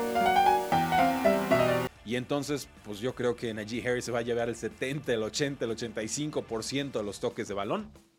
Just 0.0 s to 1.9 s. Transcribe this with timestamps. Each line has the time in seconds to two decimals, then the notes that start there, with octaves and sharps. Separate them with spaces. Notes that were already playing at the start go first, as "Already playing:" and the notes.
Already playing: F#3 A#3 D4 F#4
0.15 F5
0.20 F#3
0.26 F#5
0.36 G5
0.46 F#4 G#5
0.72 E2 G5
0.92 F#5
0.98 C4 F5
1.24 G3 E5
1.51 B2 E5
1.59 D#5
1.68 D5